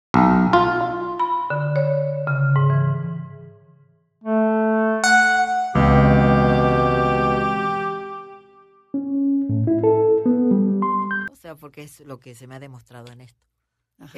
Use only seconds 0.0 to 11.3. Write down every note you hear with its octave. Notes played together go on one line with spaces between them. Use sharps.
B1
F4
B5
D3
C#5
C#3
G#2
E3
A3
F#5
C#2 B2 E3 G#3 C4 G4
C#4
A2
E4
A4
B3
G3
C6
G6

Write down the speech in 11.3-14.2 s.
O sea, porque es lo que se me ha demostrado en esto. Ajá.